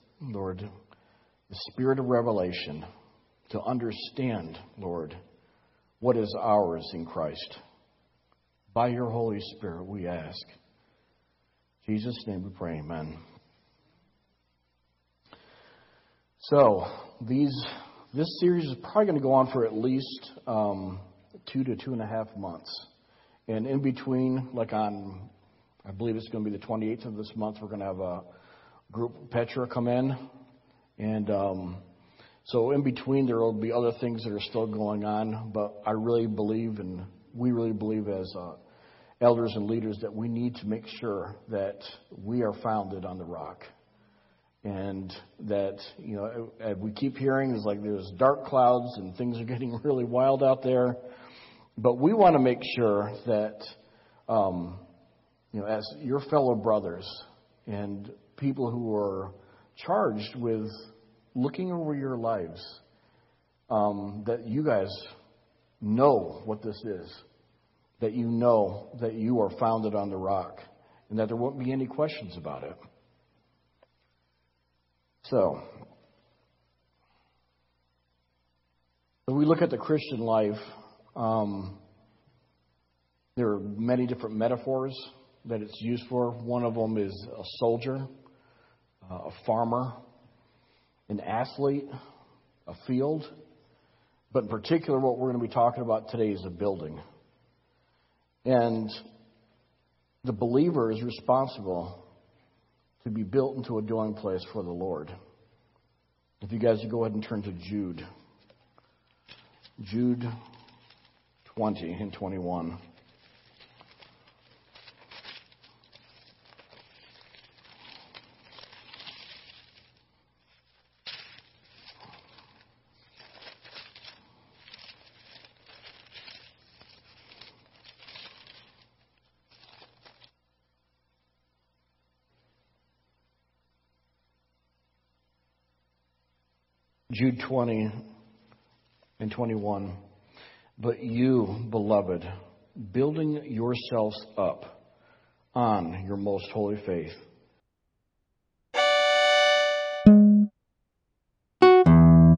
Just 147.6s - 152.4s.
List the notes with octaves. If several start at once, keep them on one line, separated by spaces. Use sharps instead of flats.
D5 F#5
G#3
F#4
E2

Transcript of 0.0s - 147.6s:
Lord, the spirit of revelation to understand, Lord, what is ours in Christ. By your Holy Spirit, we ask. In Jesus' name we pray, amen. So, these, this series is probably going to go on for at least um, two to two and a half months. And in between, like on, I believe it's going to be the 28th of this month, we're going to have a group Petra come in. And um, so in between, there will be other things that are still going on, but I really believe, and we really believe as uh, elders and leaders, that we need to make sure that we are founded on the rock. And that, you know, we keep hearing is like there's dark clouds and things are getting really wild out there. But we want to make sure that, um, you know, as your fellow brothers and people who are charged with looking over your lives, um, that you guys know what this is, that you know that you are founded on the rock, and that there won't be any questions about it. So, when we look at the Christian life, um, there are many different metaphors that it's used for. One of them is a soldier, uh, a farmer, an athlete, a field, but in particular, what we're going to be talking about today is a building. And the believer is responsible to be built into a dwelling place for the Lord. If you guys would go ahead and turn to Jude. Jude 20 and 21. Jude 20 and 21. But you, beloved, building yourselves up on your most holy faith,